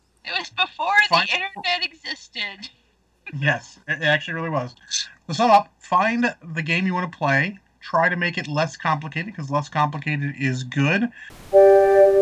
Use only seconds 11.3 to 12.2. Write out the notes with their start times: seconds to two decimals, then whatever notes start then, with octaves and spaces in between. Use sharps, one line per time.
11.52 G4 D5 G5
12.05 G4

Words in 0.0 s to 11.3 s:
It was before the internet existed. Yes, it actually really was. To sum up, find the game you want to play. Try to make it less complicated because less complicated is good.